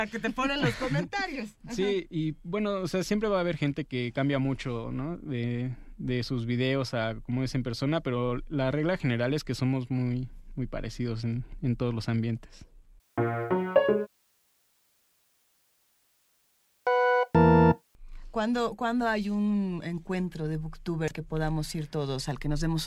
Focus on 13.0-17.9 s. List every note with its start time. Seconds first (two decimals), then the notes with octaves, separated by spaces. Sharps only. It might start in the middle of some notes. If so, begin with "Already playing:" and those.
13.18 A#2
13.51 F#3
13.76 C#5
13.88 G#3
16.87 B4 F#5
17.35 E2 E3 A#3 A#4 A5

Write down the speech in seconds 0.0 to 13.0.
Hasta que te ponen los comentarios. sí, y bueno, o sea, siempre va a haber gente que cambia mucho, ¿no? De, de sus videos a cómo es en persona, pero la regla general es que somos muy, muy parecidos en, en todos los ambientes.